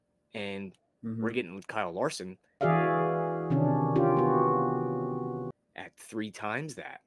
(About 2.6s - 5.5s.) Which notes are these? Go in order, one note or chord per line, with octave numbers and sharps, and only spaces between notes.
E3 F#4 G#4 D5 E5 F5
C3 D#3 C#4 D4
C#4 F4 G4
B3 F#4